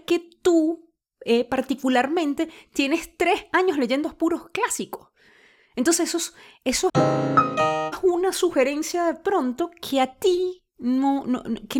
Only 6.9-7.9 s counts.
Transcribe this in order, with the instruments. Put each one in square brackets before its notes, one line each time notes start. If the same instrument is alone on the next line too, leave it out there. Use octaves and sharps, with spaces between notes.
[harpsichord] A1 C4 [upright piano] C#3 D#4
[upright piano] D#6
[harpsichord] D#3 D#5